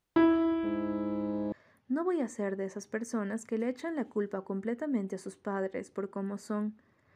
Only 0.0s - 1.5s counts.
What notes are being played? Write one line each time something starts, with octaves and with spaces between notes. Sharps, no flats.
E4
G#2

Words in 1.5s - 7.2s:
No voy a ser de esas personas que le echan la culpa completamente a sus padres por cómo son.